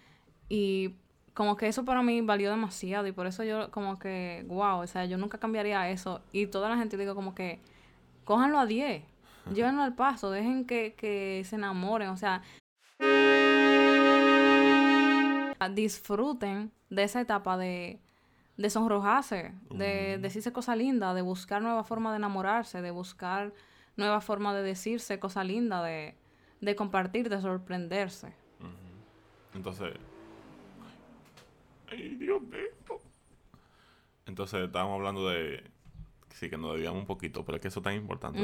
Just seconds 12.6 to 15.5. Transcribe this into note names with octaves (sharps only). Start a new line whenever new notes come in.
C#4 D#4 G#4